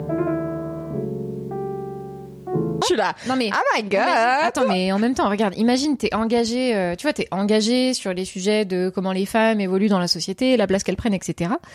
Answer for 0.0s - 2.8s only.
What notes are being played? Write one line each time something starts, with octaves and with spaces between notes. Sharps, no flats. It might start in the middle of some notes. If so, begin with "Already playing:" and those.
Already playing: F1 D#2 D3
E4
F4
E4
C#2 C#3 F#3 A3
G4
F#4
E2 C#3 E3 A3 F4